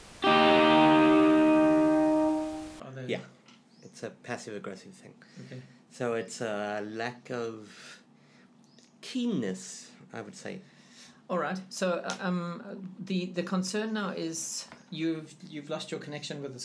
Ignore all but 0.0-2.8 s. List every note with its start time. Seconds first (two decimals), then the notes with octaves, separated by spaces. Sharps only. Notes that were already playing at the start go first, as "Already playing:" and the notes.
0.24 D#4 G4